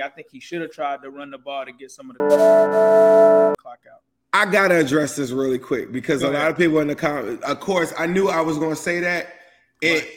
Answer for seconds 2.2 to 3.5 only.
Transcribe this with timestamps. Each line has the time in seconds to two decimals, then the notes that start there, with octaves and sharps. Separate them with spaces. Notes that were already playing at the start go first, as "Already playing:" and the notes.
Already playing: F2 D3 G3 D4 A4
2.31 D5
2.38 E5
2.73 E5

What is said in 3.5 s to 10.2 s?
clock out. I gotta address this really quick because a lot of people in the comments, of course, I knew I was going to say that, it, right.